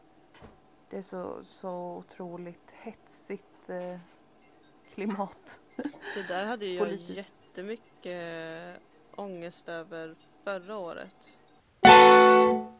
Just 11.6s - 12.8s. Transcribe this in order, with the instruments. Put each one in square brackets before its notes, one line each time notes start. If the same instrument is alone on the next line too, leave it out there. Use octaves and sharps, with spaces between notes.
[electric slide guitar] A3 A4 B4 [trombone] F#4 [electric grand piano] F#5 A5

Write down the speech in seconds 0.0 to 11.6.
Det är så, så otroligt hetsigt eh, klimat. Det där hade ju jag politiskt. jättemycket ångest över förra året.